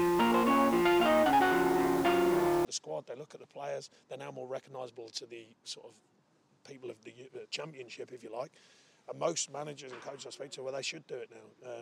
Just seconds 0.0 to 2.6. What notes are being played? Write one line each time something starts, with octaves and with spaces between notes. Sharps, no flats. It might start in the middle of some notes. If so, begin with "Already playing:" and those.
Already playing: F3
A#2 A#3 A#4
C5
A#2 C#4 C#5
F3
F4 F5
A#2 F5
D#4 D#5
C#3 F#5
G#5
F#4 F#5
F3
C#3
F#3 F4 F5
D#3